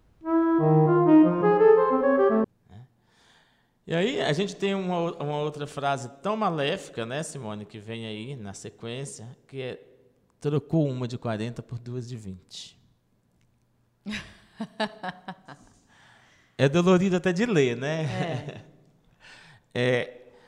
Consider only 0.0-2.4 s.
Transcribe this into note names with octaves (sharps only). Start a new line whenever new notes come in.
E4
D#3
F4
D#4
F3
G#4
A4
C5
C4
C#5
G4
A3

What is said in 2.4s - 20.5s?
Né? E aí a gente tem uma, uma outra frase tão maléfica, né, Simone, que vem aí na sequência, que é trocou uma de 40 por duas de 20. é dolorido até de ler, né? É. é